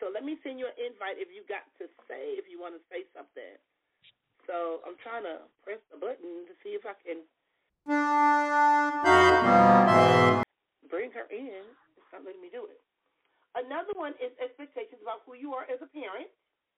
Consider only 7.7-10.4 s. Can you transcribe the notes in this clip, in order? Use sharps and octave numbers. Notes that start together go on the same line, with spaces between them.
D4
F2 D#4 F#4 F5 B5 G6
B2 F3 G3 A#3 B3
G#2 B2 E3 E5 C6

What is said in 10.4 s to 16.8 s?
bring her in. It's not letting me do it. Another one is expectations about who you are as a parent.